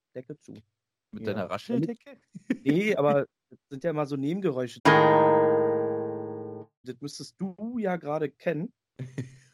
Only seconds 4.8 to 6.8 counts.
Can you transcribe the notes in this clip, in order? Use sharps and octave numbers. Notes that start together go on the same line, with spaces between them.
A2 D#3 G#3 A#3 D#4 A#4